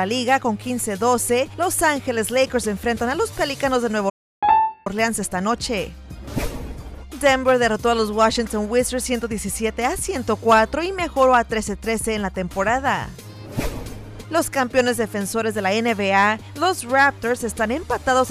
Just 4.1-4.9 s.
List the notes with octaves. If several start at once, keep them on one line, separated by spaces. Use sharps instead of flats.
G#5
A5